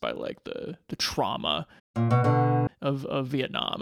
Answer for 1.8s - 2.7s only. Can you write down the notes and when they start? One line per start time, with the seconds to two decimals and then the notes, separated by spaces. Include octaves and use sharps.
1.96 A#2
2.11 B2
2.24 B2 D3